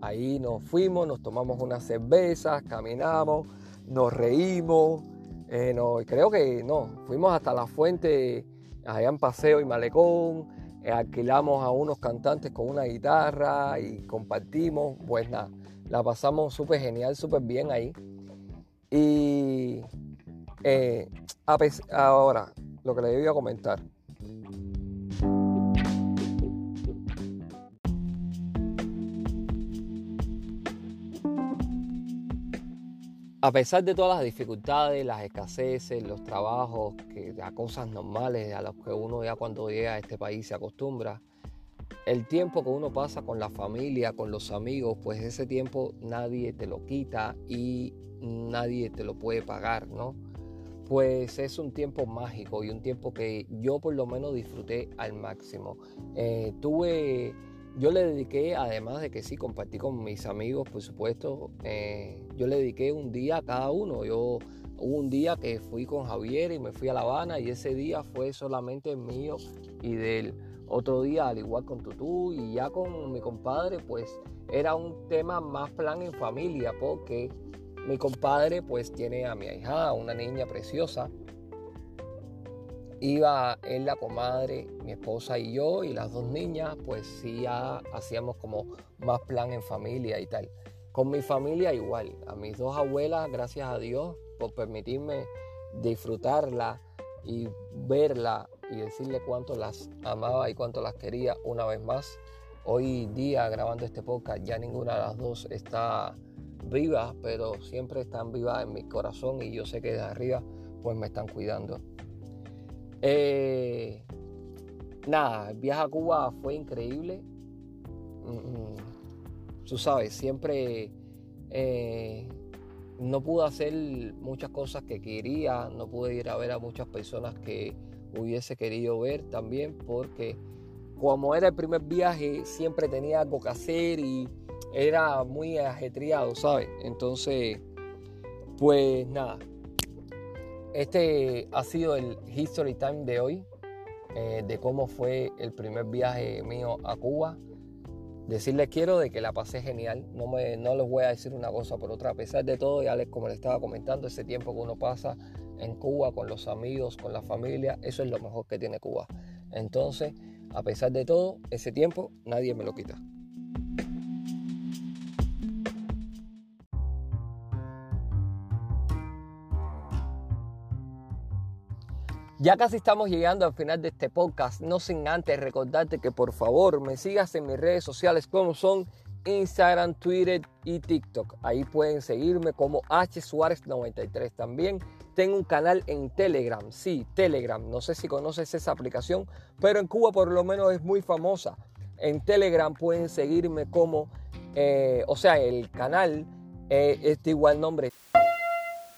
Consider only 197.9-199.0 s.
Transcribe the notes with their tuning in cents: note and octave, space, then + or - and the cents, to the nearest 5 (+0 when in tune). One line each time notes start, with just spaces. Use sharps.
F5 -40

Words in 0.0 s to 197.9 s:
Ahí nos fuimos, nos tomamos unas cervezas, caminamos, nos reímos. Eh, creo que no, fuimos hasta la fuente allá en Paseo y Malecón, eh, alquilamos a unos cantantes con una guitarra y compartimos, pues nada, la pasamos súper genial, súper bien ahí. Y eh, ahora, lo que le iba a comentar, A pesar de todas las dificultades, las escaseces, los trabajos, que, las cosas normales a las que uno ya cuando llega a este país se acostumbra, el tiempo que uno pasa con la familia, con los amigos, pues ese tiempo nadie te lo quita y nadie te lo puede pagar, ¿no? Pues es un tiempo mágico y un tiempo que yo por lo menos disfruté al máximo. Eh, tuve yo le dediqué, además de que sí, compartí con mis amigos, por supuesto, eh, yo le dediqué un día a cada uno. Yo hubo un día que fui con Javier y me fui a La Habana y ese día fue solamente mío y de él. Otro día, al igual con Tutú y ya con mi compadre, pues era un tema más plan en familia porque Mi compadre pues tiene a mi hija, una niña preciosa. Iba él, la comadre, mi esposa y yo y las dos niñas, pues sí hacíamos como más plan en familia y tal. Con mi familia igual, a mis dos abuelas, gracias a Dios por permitirme disfrutarla y verla y decirle cuánto las amaba y cuánto las quería una vez más. Hoy día grabando este podcast ya ninguna de las dos está viva, pero siempre están vivas en mi corazón y yo sé que de arriba pues me están cuidando. Eh, nada, el viaje a Cuba fue increíble. Mm, mm. Tú sabes, siempre eh, no pude hacer muchas cosas que quería, no pude ir a ver a muchas personas que hubiese querido ver también, porque como era el primer viaje, siempre tenía algo que hacer y era muy ajetreado, ¿sabes? Entonces, pues nada, este ha sido el History Time de hoy, eh, de cómo fue el primer viaje mío a Cuba. Decirles quiero de que la pasé genial, no, me, no les voy a decir una cosa por otra, a pesar de todo, ya les, como les estaba comentando, ese tiempo que uno pasa en Cuba con los amigos, con la familia, eso es lo mejor que tiene Cuba. Entonces, a pesar de todo, ese tiempo nadie me lo quita. Ya casi estamos llegando al final de este podcast, no sin antes recordarte que por favor me sigas en mis redes sociales como son Instagram, Twitter y TikTok. Ahí pueden seguirme como H Suárez 93 también. Tengo un canal en Telegram, sí, Telegram. No sé si conoces esa aplicación, pero en Cuba por lo menos es muy famosa. En Telegram pueden seguirme como, eh, o sea, el canal eh, es de igual nombre,